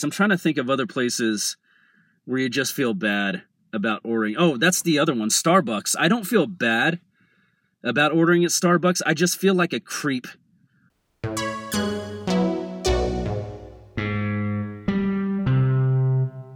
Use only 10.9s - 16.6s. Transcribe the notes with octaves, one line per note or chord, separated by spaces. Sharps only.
A2
C#5 B5
G2 G#3 F#6 G#6
F#3 B3 E4
B1 A2 F#4 D5
G#2
G#2
G3
C3